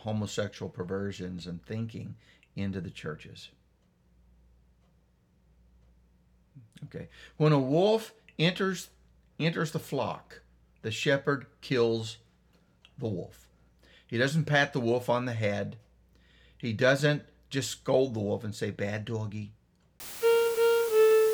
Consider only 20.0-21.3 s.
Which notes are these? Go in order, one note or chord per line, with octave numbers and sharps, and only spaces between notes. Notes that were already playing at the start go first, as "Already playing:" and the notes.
A#4
A#4
A4